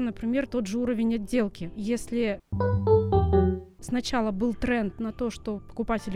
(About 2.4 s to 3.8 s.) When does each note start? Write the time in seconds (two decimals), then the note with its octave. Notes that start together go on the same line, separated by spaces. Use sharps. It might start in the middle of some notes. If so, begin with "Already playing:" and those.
2.52 G2
2.60 B4
2.73 G2
2.87 A4
2.93 G2
3.12 E2 G4
3.33 F#3 G4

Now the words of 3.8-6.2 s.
сначала был тренд на то, что покупатели